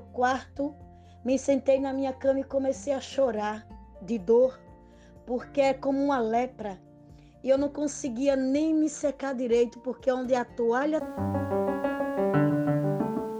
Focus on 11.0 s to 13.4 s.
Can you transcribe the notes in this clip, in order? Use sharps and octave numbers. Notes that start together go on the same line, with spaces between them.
C#4
G2
C#4
G3
C#4
C#4
C#4
G3
D3
D3
D3
G3
A3
A3